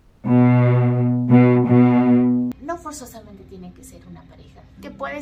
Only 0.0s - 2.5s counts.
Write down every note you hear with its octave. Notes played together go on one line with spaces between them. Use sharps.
B2
B2
B2